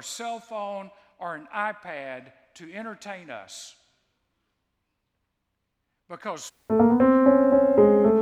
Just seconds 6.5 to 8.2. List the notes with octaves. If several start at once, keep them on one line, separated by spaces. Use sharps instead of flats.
A3
A#3
B3
C4
C#4
C#4
G#3
A3